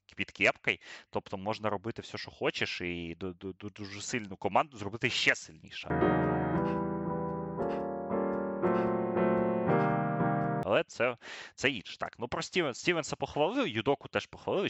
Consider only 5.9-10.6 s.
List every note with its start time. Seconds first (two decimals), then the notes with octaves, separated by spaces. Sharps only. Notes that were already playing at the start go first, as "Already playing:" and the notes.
Already playing: E2 C#3 F#3 A#3 D#4
6.01 E2 C#3 F#3 A#3 D#4
6.53 E3 G3 B3
7.06 E3 G3 B3
7.58 G3 A#3 C#4 F4 A4
8.10 G3 A#3 C#4 F4 A4
8.62 A#2 F#3 A3 C4
9.15 A#2 F#3 A3 C4
9.67 C3 D#3 G3 A#3
10.20 C3 D#3 G3 A#3